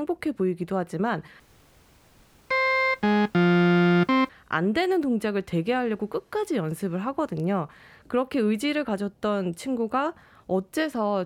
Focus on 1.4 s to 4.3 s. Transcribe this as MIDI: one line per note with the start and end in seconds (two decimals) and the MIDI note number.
2.51 2.94 72
3.03 3.25 56
3.35 4.03 53
4.09 4.24 60